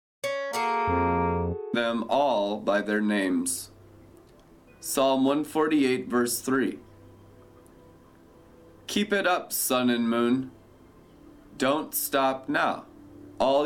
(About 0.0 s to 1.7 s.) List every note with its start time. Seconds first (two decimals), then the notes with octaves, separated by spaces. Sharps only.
0.24 C#4
0.53 A#3 F#4 G#4 A4
0.88 F2